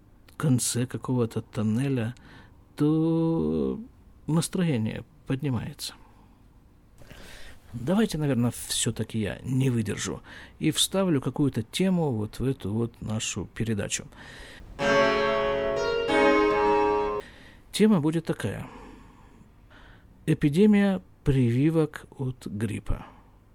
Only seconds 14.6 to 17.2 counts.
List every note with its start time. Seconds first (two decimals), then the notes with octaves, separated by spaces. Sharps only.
14.79 C#3 F#3 A3
15.76 A#4
16.08 G#3 C#4 D#4
16.50 G#2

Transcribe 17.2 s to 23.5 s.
Тема будет такая. Эпидемия прививок от гриппа.